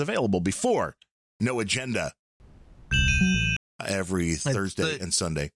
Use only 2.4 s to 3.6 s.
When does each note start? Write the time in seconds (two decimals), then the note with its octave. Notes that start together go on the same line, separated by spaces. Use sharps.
2.91 D#1 C2 G6 E7 F#7
3.08 D#7
3.21 F#3
3.34 A1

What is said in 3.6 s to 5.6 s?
every Thursday the- and Sunday.